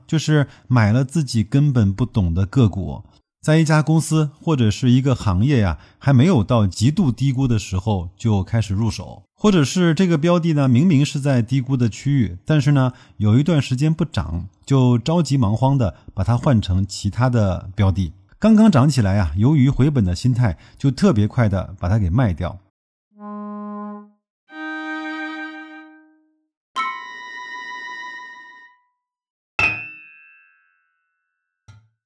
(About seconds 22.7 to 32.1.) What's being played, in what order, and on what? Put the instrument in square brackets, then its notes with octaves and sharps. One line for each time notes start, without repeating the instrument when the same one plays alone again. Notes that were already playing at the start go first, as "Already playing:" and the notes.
[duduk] G#3
[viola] D#4 G5
[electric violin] B5 A#6 [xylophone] C6 E6 C#7
[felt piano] D#7 E7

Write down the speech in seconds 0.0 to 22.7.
就是买了自己根本不懂的个股。在一家公司或者是一个行业呀，还没有到极度低估的时候就开始入手，或者是这个标的呢，明明是在低估的区域，但是呢，有一段时间不涨，就着急忙慌的把它换成其他的标的。刚刚涨起来呀，由于回本的心态，就特别快的把它给卖掉。